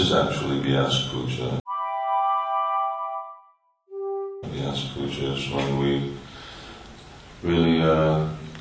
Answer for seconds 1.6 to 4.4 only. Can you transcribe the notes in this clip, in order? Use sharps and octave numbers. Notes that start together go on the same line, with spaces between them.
E5 G5 B5 D6
G4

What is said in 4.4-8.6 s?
Vyas Puja is when we really uh,